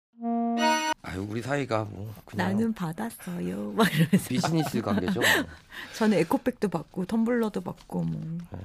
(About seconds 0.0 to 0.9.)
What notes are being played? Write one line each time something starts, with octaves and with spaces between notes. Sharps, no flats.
A#3
D#4 F#6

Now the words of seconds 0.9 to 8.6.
아유, 우리 사이가 뭐 그냥 나는 받았어요. 막 이러면서 비즈니스 관계죠. 저는 에코백도 받고 텀블러도 받고 뭐 네.